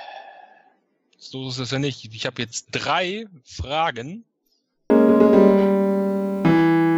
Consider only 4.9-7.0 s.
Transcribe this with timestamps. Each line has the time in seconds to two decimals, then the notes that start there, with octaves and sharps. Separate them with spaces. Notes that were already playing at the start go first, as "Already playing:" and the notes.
Already playing: G#3 A#3 C#4
5.09 G#3
5.20 G#3
5.33 G3
6.45 E3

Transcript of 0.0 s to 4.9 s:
So ist es ja nicht. Ich habe jetzt drei Fragen